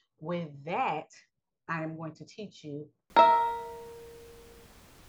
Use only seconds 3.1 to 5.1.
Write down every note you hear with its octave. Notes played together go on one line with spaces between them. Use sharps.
A#4 E5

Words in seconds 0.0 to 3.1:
with that, I am going to teach you